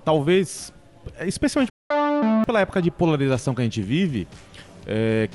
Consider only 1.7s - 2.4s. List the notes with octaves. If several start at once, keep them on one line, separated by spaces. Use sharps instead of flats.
D4
A3